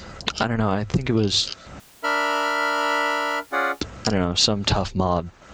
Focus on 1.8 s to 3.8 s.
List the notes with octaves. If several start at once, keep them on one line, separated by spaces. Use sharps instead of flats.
D4 A#4 E5 B5 F6
C#4 F4 G#4 D5 F#5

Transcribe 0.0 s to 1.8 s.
I don't know. I think it was,